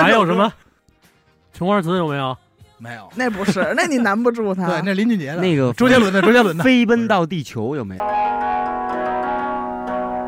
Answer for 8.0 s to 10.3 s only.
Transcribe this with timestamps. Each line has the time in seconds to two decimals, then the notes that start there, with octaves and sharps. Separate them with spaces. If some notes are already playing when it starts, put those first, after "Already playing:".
Already playing: B2 G#3
8.09 G#5
8.25 A#4
8.41 F#4
8.66 E4
8.89 B2 F#3 E4
9.05 D#4
9.23 C#4
9.38 C#4
9.87 B2 F#3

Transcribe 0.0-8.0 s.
还有什？么？琼花瓷有没有？没有。那不是，那你难不住他。对，那林俊杰的那个周杰伦的，周杰伦的。飞奔到地球有没有？